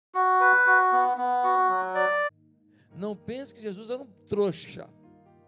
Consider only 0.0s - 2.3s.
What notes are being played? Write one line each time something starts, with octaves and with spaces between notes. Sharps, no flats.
F#4
B4
F#4
B3
B3
F#4
F#3
D5